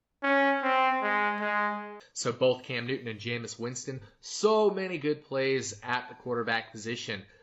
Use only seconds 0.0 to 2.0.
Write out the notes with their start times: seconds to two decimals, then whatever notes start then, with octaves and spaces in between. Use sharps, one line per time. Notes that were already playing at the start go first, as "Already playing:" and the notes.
0.23 C#4
0.63 C4
1.02 G#3
1.40 G#3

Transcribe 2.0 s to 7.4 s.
So both Cam Newton and Jameis Winston, so many good plays at the quarterback position.